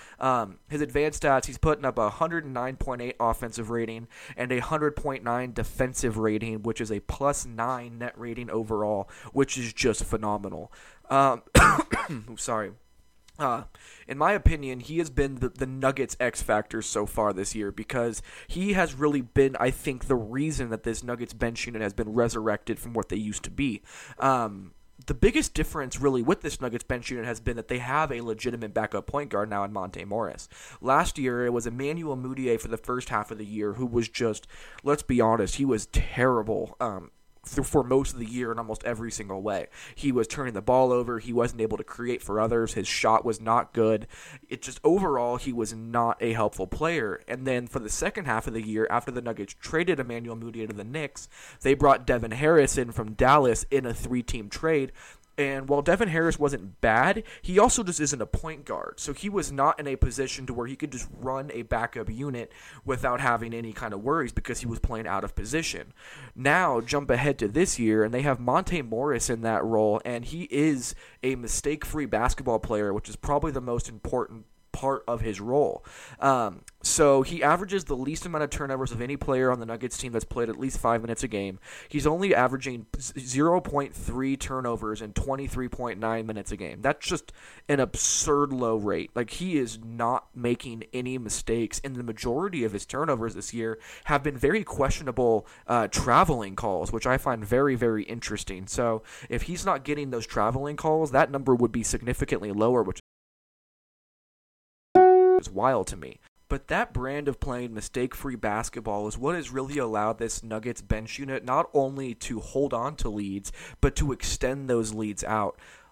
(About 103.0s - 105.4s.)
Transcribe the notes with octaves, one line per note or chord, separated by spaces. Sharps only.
F#4